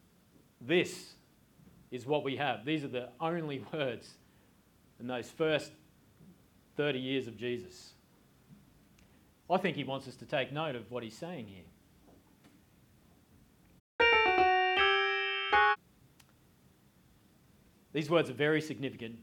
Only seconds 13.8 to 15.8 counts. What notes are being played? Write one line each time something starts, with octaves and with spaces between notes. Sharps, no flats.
A#4 G6 A#6 D7 F7
A4
F#4
F#4
G4 E6 G#6 C#7 E7 G7
G#4 C#6 F#6 A#6 C#7